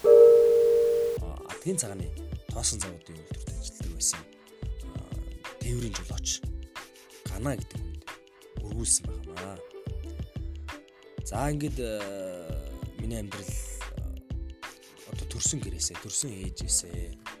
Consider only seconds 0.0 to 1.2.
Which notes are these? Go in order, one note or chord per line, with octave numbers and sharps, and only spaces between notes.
G#4 A#4 D5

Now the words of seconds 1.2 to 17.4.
Атгийн цагааны тоосон заводын үйлдвэрт ажилладаг байсан. Тээврийн жолооч Гана гэдэг хүнд өргүүлсэн байнамаа. За ингээд миний амьдрал одоо төрсөн гэрээсээ төрсөн ээжээсээ